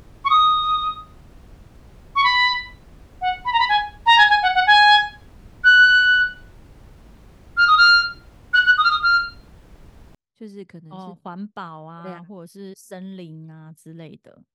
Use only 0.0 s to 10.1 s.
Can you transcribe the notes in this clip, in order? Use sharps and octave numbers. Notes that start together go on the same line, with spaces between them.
C#6
D#6
C#6
B5
F#5
B5
A#5
B5
G#5
A#5
G#5
G#5
F#5
F#5
G#5
F#6
F6
D#6
F6
F#6
F#6
D#6
F6
D#6
F6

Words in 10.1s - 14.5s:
就是可能是哦，环保啊，啊或者是森林啊之类的。